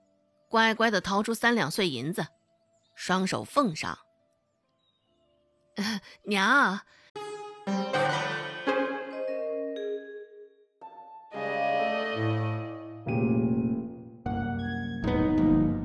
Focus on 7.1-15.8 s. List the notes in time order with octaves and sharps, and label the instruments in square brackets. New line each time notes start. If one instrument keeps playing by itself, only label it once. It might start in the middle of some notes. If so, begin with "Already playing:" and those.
[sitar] G#4
[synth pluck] G3 [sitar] C4
[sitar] A2 D3 D5 [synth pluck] C5 F#5 G5
[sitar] F3 A3 [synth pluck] B5 F#6
[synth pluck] C#4 G#4 C5
[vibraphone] C5 D#5
C#4 A#4 D#5
G#4
[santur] A5
[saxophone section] C#3 G3 G#3 [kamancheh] D5 D#5 [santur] F5 G#5
[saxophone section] A3
[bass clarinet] A2
[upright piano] F1 A#2 C#4 G4 G#4 D#7
[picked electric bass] C2 F#2 A#3 [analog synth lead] F#5
[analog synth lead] G#6
[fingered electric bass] D#1 B3 [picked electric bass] A2 F#3 G#3 [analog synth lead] D#4
[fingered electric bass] G1 [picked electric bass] B2 F3 A#3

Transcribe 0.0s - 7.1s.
乖乖的掏出三两碎银子，双手奉上。娘，